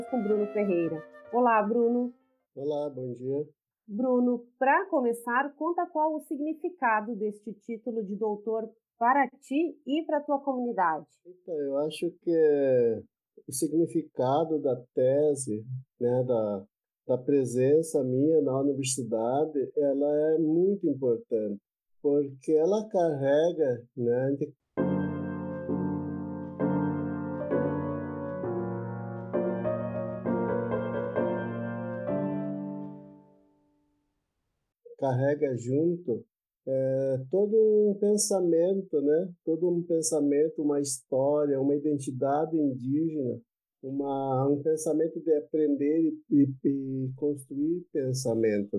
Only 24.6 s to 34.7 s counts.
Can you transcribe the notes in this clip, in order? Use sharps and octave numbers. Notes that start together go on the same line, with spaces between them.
F#2 D3 F#3 A#3 C5
F#2 D3 F#3 A#3
F#2 D3 F#3 A#3 C5
D5
F#2 D3 F#3 A#3 B4 C#5
A#2 F#3 A#3
A#2 F#3 A#3 C5 D5
C#5 D#5
C#5 D#5
A#2 F#3 A#3 C5
B4 C#5
C5
B4 C#5
A#2 F#3 A#3 C5 D5
D3 G3 D5 E5